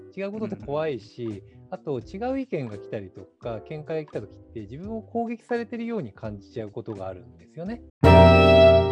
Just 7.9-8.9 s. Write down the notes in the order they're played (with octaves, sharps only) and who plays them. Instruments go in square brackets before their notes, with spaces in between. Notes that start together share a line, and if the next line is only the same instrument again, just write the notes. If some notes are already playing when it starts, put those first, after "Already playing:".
[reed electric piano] F2 [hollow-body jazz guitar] B2 C4 D4 [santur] G4 A#4 [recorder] E5